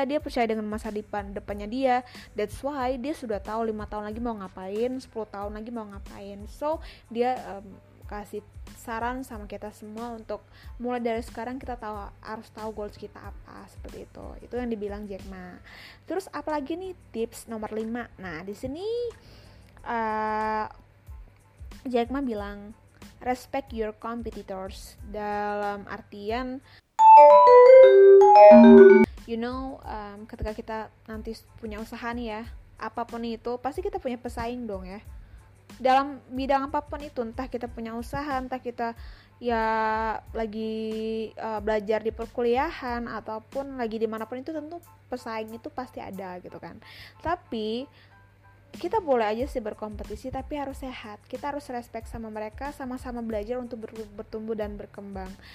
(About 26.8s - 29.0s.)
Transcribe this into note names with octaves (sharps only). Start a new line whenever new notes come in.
A5
D5
B5
B4
C5
G4
G#5
D#5
A#3
G4
F#4
A3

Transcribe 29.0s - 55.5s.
you know um, ketika kita nanti punya usaha nih ya apa pun itu pasti kita punya pesaing dong ya. Dalam bidang apa pun itu entah kita punya usaha entah kita ya lagi uh, belajar di perkuliahan ataupun lagi di mana pun itu tentu pesaing itu pasti ada gitu kan. Tapi kita boleh aja sih berkompetisi tapi harus sehat. Kita harus respect sama mereka sama-sama belajar untuk ber bertumbuh dan berkembang.